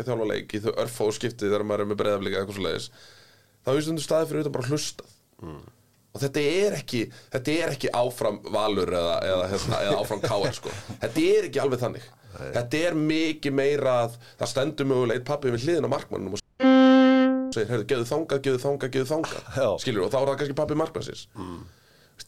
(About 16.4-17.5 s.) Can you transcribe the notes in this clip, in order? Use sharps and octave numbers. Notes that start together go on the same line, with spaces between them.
C4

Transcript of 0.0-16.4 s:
að þjálfa leik í þau örfóðu skipti þegar maður er með breyðaflika eða eitthvað svo leiðis þá er stundum staðið fyrir utan bara hlustað. Og þetta er ekki þetta er ekki áfram valur eða, eða, eða, eða áfram káar sko. þetta er ekki alveg þannig. Þetta er mikið meira að það stendur mögulega eitt pappi við hliðin á markmannum og